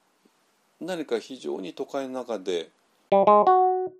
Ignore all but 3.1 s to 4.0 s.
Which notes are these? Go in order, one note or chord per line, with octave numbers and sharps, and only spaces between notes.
G3
G#3
F#4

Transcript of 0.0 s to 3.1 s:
何か非常に都会の中で